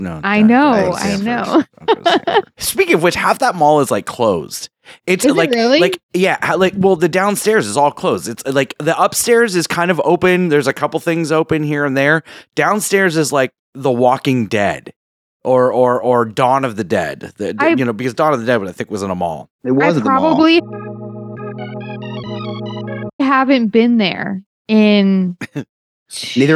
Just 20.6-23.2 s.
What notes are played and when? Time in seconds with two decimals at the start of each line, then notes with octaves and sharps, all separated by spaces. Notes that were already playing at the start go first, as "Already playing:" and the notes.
Already playing: A#2 G#3
20.73 G#4
21.37 B2 G#3 G#4
21.58 F#5
21.81 G#5
22.02 A#5
22.17 C#6
22.24 A#2 G#3 B5
22.36 D#6
22.44 C#6
22.66 B5
22.88 C#5